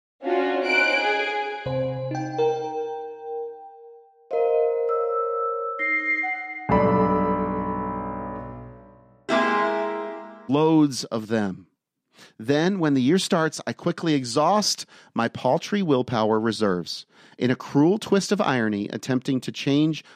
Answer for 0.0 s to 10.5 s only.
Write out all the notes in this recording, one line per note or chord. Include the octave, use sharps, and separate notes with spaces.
C#4 D4 F4 F#4
C#4 D#4 C5 F#6 D7
G#4 G#5
C3 C5
D#4 G5
A#4 G5
A#4 C5 D#5 F5
C#5 E6
D#4 A#6 C7
F#5
B1 G2 A4 D5 B5
G#3 A#3 E4 G4